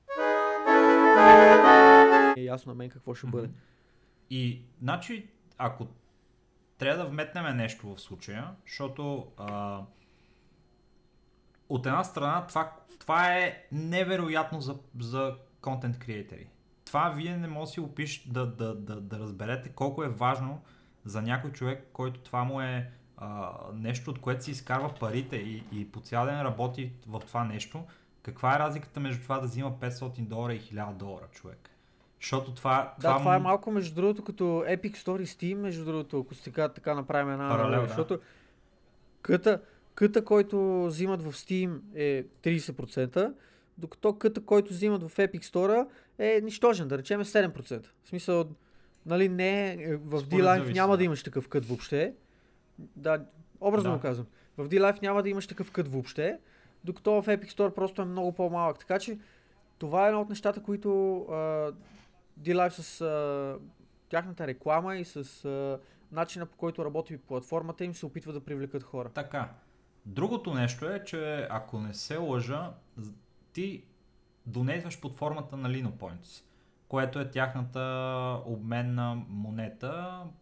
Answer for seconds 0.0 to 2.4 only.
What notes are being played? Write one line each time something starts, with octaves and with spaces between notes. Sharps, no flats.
C#5
D#4 G#4 B4
C#4 E4 A4 C#5
B4
A4
B4
A4
A3 D#4 G#4 B4
A4
B4
B4
C#4 F#4 A4 D#5
C#4 G#4 A5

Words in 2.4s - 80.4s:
е ясно на мен какво ще бъде. Мгм. И, значи, ако трябва да вметнем нещо в случая, защото а, от една страна това, това е невероятно за, за контент креатори. Това вие не може да си опиш да, да, да, да разберете колко е важно за някой човек, който това му е а, нещо, от което си изкарва парите и, и по цял ден работи в това нещо. Каква е разликата между това да взима 500 долара и 1000 долара човек? Защото това, Да, това е му- малко между другото като Epic Story Steam, между другото, ако сега така направим една Паралел, да. защото къта, къта, който взимат в Steam е 30%, докато къта, който взимат в Epic Store е нищожен, да речем 7%. В смисъл, Нали, не, е, в Според D-Life няма да. да имаш такъв кът въобще. Да, образно Да. го казвам. В D-Life няма да имаш такъв кът въобще, докато в Epic Store просто е много по-малък. Така че това е едно от нещата, които а, D-Live с а, тяхната реклама и с а, начина по който работи платформата им се опитва да привлекат хора. Така. Другото нещо е, че ако не се лъжа, ти донезваш под формата на Linopoints, което е тяхната обменна монета,